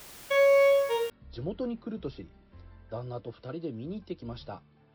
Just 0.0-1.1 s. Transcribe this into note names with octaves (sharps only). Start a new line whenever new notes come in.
C#5
A#4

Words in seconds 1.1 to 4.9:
地元に来ると知り 旦那と2人で見に行ってきました。